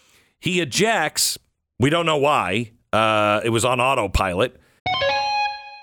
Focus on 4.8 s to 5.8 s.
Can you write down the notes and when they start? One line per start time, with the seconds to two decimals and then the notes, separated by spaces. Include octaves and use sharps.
4.87 F#5
4.94 C6
5.02 C#5
5.09 G#5